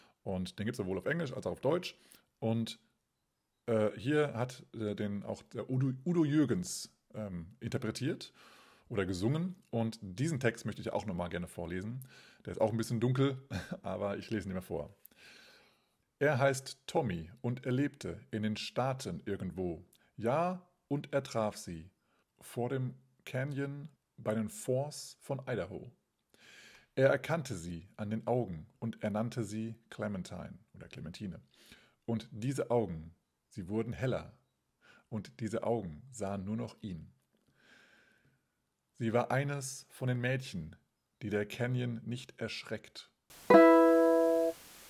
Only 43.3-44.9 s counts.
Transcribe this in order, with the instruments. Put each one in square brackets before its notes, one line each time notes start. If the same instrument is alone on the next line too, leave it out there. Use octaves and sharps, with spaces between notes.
[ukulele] E4 B4